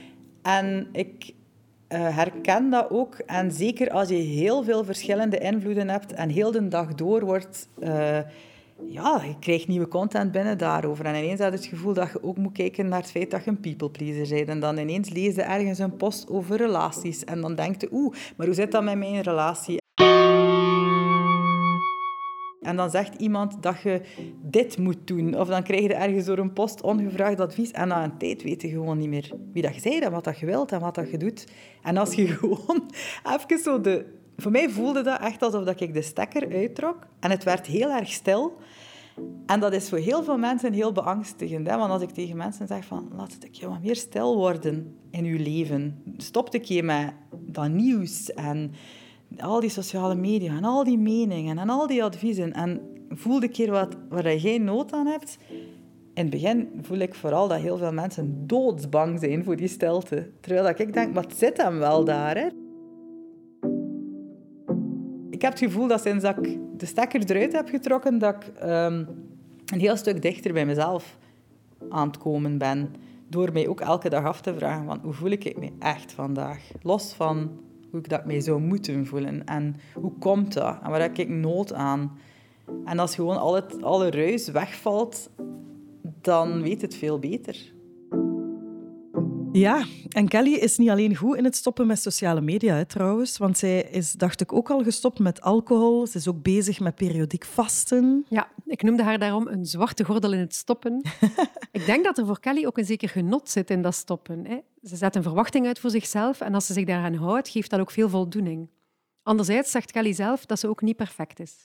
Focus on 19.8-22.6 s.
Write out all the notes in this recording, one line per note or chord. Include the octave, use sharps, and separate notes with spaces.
F3 F#4 D#5 C#6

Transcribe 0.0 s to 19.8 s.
En ik uh, herken dat ook. En zeker als je heel veel verschillende invloeden hebt en heel de dag door wordt... Uh, ja, je krijgt nieuwe content binnen daarover. En ineens had je het gevoel dat je ook moet kijken naar het feit dat je een people pleaser bent. En dan ineens lees je ergens een post over relaties. En dan denk je, oeh, maar hoe zit dat met mijn relatie?